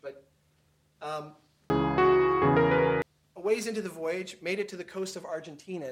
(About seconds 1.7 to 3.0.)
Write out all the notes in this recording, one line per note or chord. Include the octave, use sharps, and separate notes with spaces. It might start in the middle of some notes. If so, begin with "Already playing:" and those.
Already playing: C#2 C#3 E3 G#4
F#4
E2 C#3 E3 G#4
A#4
B4